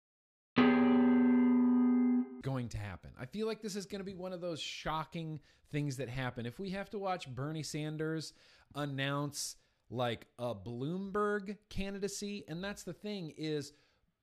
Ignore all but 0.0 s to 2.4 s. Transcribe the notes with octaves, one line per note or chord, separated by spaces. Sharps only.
B3 G4 G#4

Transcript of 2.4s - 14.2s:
going to happen. I feel like this is going to be one of those shocking things that happen. If we have to watch Bernie Sanders announce like a Bloomberg candidacy. And that's the thing is